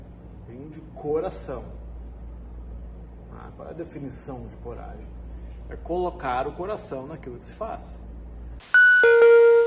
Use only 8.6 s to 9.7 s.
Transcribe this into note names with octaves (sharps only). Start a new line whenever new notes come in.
F#6
A#4
A#4